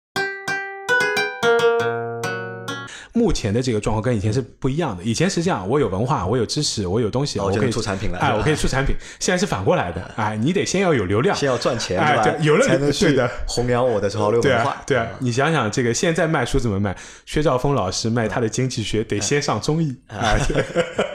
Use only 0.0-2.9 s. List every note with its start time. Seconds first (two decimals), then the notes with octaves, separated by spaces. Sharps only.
0.16 G4
0.48 G4
0.89 B4
1.00 G#4
1.17 G5
1.43 A#3
1.59 A#3
1.80 A#2
2.23 F#3
2.68 C#4